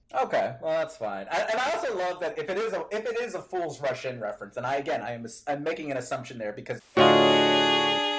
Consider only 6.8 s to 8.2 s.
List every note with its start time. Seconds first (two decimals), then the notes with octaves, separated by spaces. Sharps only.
6.97 A2 D3 D4 F4 F#4 G#4 C#5 D#5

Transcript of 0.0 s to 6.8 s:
Okay, well that's fine. I, and I also love that if it is a if it is a Fool's Rush In reference, and I again I am I'm making an assumption there because